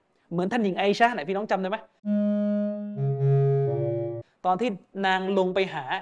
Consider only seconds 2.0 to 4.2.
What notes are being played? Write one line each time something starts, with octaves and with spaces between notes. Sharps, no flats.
G#3
C#3
C#3
A#2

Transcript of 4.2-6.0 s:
ตอนที่นางลงไปหา